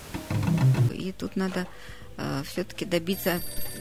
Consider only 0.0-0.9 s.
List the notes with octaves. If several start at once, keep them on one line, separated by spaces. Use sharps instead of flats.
D#4
G#2 D3
G2 E3
C3 D#4
A#2 C#3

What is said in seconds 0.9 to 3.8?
и тут надо э, все-таки добиться